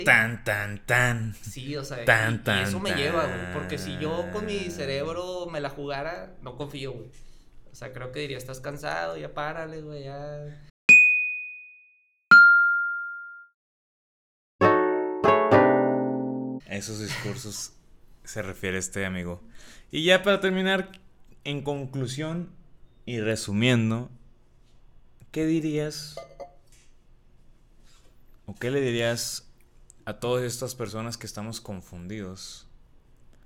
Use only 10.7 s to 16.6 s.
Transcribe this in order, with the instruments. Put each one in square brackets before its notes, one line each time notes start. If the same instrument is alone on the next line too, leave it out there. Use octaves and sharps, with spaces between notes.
[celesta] D#7
F6
[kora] D#4 F#4 A4 C#5
A3 G#4 B4 C#5
C3 D4 D#4 B4